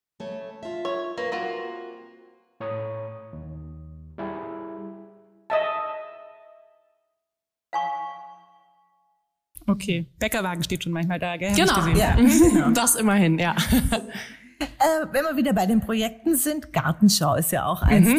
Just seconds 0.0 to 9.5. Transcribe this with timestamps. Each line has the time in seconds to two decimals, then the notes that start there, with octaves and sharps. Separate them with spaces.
0.20 C#3 A3 C#5
0.63 F4 E5
0.85 C#5
1.18 A#3 B4
1.32 C3 A#3 F4 F#4
2.60 A2 C#5 A#5 D#6
3.33 D#2
4.18 G3 E4 G#4
5.50 D#5 E5 A5
7.73 F5 G#5 C#6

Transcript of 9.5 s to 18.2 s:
Okay, Bäckerwagen steht schon manchmal da, gell? Genau, ja. das immerhin, ja. Äh, wenn wir wieder bei den Projekten sind, Gartenschau ist ja auch eins, mhm.